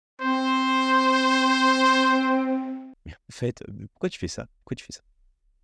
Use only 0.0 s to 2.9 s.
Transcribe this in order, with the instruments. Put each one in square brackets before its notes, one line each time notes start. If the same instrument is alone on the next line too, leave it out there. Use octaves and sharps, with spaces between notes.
[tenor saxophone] C4 [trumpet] C5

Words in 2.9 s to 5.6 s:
en fait, pourquoi tu fais ça? Pourquoi tu fais ça?